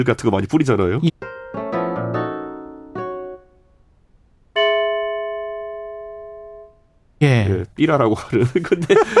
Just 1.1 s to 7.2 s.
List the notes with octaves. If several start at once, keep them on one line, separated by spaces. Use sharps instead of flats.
A#4 C5
A3 C#4
F3 A3 B3 E4
A#2
D#4 F#4 A4
F#4 C#5
G#4 E5 C6 A6 C#7 F#7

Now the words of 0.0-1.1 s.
같은 거 많이 뿌리잖아요. 예.